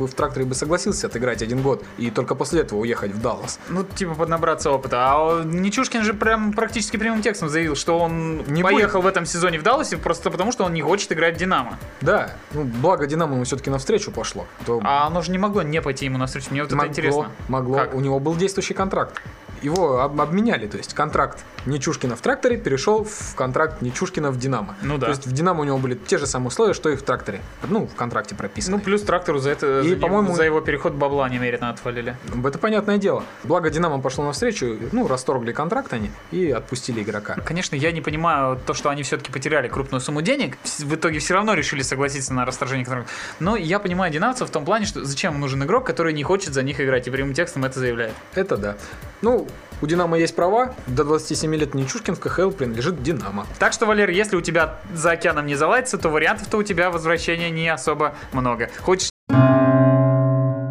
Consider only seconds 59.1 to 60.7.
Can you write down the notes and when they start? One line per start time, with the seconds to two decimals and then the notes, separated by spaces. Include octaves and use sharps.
59.29 C3 C#4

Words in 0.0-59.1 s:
бы в тракторе бы согласился отыграть один год и только после этого уехать в Даллас. Ну, типа, поднабраться опыта. А Нечушкин же прям практически прямым текстом заявил, что он Не поехал в этом сезоне в Далласе просто потому, что он не хочет играть в Динамо. Да, ну, благо Динамо ему все-таки навстречу пошло. То А оно же не могло не пойти ему навстречу. Мне вот это могло, интересно. могло. Как? У него был действующий контракт. Его об- обменяли, то есть контракт Нечушкина в тракторе перешел в контракт Нечушкина в Динамо. Ну да. То есть в Динамо у него были те же самые условия, что и в тракторе. Ну, в контракте прописано. Ну, плюс трактору за это, И, за, по-моему- за его переход бабла немерено отвалили. Это понятное дело. Благо Динамо пошло навстречу, ну, расторгли контракт они и отпустили игрока. Конечно, я не понимаю то, что они все-таки потеряли крупную сумму денег. В итоге все равно решили согласиться на расторжение контракта. Но я понимаю динамцев в том плане, что зачем нужен игрок, который не хочет за них играть, и прямым текстом это заявляет. Это да. Ну, у Динамо есть права, до 27 лет Нечушкин в КХЛ принадлежит Динамо. Так что, Валер, если у тебя за океаном не заладится, то вариантов-то у тебя возвращения не особо много. Хочешь,